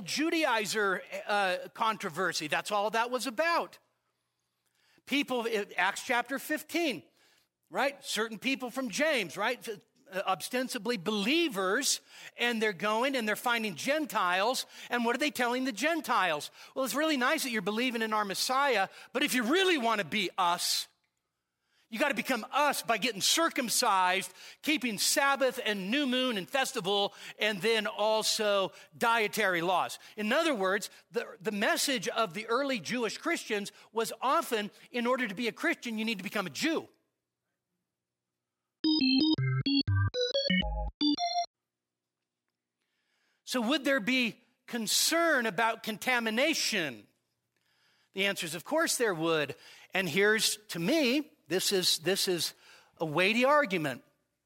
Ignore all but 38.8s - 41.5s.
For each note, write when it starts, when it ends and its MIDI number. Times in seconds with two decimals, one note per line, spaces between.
38.84 38.99 63
39.01 39.19 60
39.21 39.34 63
39.38 39.61 48
39.66 39.81 61
39.88 40.08 43
40.14 40.31 71
40.34 40.48 73
40.50 40.61 54
40.62 40.88 32
41.01 41.14 62
41.18 41.44 77